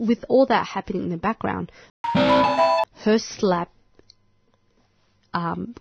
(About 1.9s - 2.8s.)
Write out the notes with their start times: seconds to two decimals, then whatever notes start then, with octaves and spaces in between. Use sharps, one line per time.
2.04 A#5
2.16 C4 D5
2.29 B5
2.44 G#5 A5
2.58 E5 G5 B5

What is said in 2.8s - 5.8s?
her slap um,